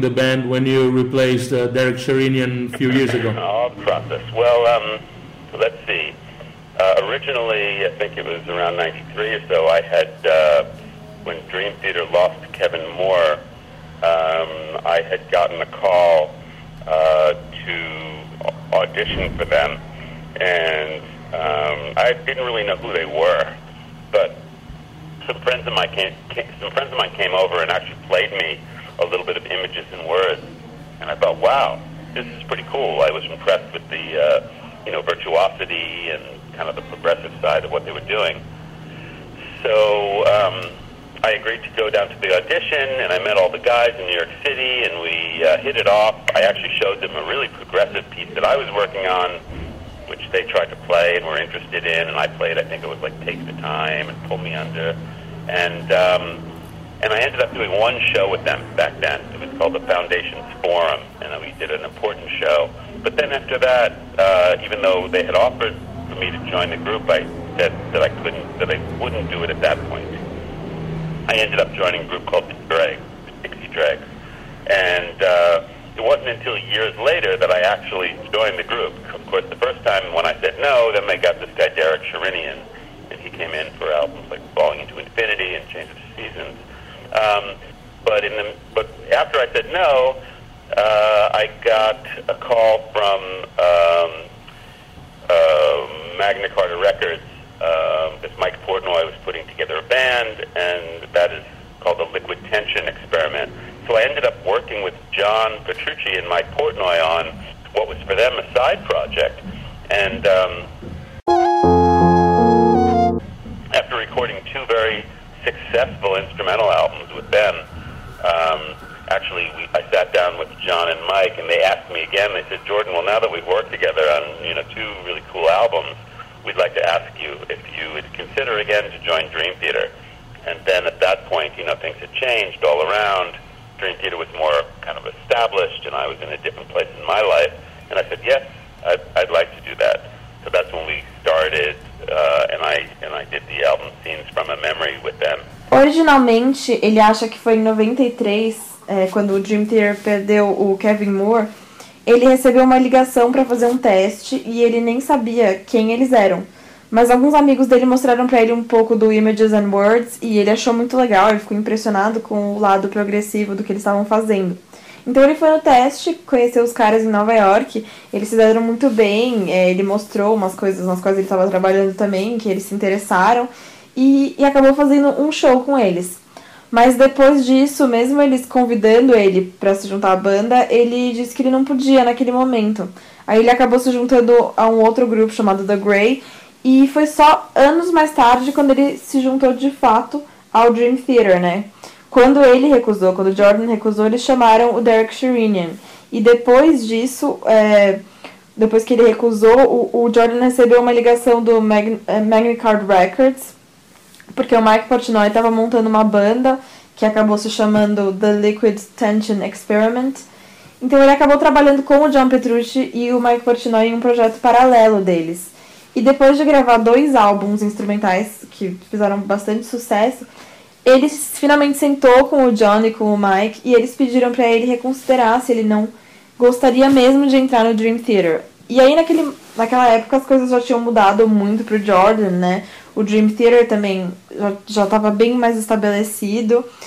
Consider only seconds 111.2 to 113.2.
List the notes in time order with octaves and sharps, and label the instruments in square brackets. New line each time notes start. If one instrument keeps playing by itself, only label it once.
[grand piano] F4 [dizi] G#5
[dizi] F#5
G#5
[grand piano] F2
F3
A#3
[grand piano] F2 [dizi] F#5
[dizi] F5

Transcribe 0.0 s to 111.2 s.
the band when you replaced uh, Derek Sherinian a few years ago. Oh, process. Well, um, let's see. Uh, originally, I think it was around 93 or so, I had, uh, when Dream Theater lost Kevin Moore, um, I had gotten a call uh, to audition for them. And um, I didn't really know who they were, but some friends of mine came, came, some friends of mine came over and actually played me a little bit of images and words, and I thought, wow, this is pretty cool. I was impressed with the uh, you know virtuosity and kind of the progressive side of what they were doing. So um, I agreed to go down to the audition, and I met all the guys in New York City, and we uh, hit it off. I actually showed them a really progressive piece that I was working on, which they tried to play and were interested in, and I played. I think it was like "Take the Time" and "Pull Me Under," and um, and I ended up doing one show with them back then. It was called the Foundations Forum, and we did an important show. But then after that, uh, even though they had offered for me to join the group, I said that I couldn't, that I wouldn't do it at that point. I ended up joining a group called the Drag, Dixie Dregs, and uh, it wasn't until years later that I actually joined the group. Of course, the first time when I said no, then they got this guy Derek Sherinian, and he came in for albums like Falling into Infinity and Change of Seasons. Um, but in the but after I said no, uh, I got a call from um, uh, Magna Carta Records um, because Mike Portnoy was putting together a band, and that is called the Liquid Tension Experiment. So I ended up working with John Petrucci and Mike Portnoy on what was for them a side project, and um,